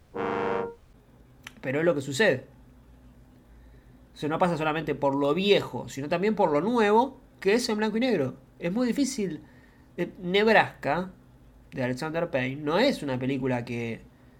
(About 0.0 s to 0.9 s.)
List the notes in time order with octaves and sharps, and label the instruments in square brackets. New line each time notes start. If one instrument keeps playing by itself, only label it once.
[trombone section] D2 G2 A#2 [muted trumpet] A#4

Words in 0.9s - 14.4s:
Pero es lo que sucede. O no pasa solamente por lo viejo, sino también por lo nuevo, que es en blanco y negro. Es muy difícil. Eh, Nebraska, de Alexander Payne, no es una película que